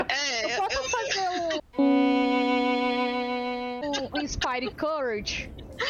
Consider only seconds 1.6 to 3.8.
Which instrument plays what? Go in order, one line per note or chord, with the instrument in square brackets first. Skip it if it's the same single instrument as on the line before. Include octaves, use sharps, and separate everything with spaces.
[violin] B3 [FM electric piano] C#4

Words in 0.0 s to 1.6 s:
É, Eu posso fazer